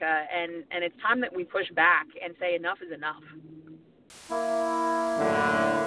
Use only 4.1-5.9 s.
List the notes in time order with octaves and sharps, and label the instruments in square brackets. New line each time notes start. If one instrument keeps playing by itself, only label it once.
[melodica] A#3 E4
[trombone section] F#2 A2 D3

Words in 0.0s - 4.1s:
and and it's time that we push back and say enough is enough.